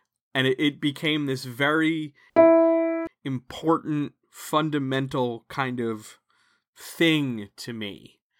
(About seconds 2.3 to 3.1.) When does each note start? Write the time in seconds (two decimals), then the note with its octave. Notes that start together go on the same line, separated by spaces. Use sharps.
2.36 E4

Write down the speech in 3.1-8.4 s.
important, fundamental kind of thing to me.